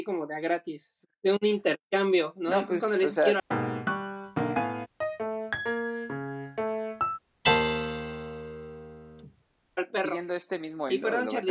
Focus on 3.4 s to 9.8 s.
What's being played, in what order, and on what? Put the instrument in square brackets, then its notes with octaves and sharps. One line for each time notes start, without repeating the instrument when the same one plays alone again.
[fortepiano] G#2 B2 A#3 G4
G3 C#6 F#6
B1 D3 A#3
A2 B3 F5 G#5
[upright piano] D#5
A3
G#6
A#3
C#3
A3
E6
[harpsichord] D#2 C5 F5 A5 B5